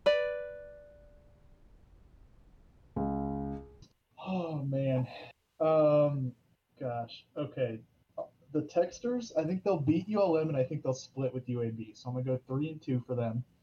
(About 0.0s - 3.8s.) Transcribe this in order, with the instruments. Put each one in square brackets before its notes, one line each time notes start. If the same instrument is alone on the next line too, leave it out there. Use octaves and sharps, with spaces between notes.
[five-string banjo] B4 D5
[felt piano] C#2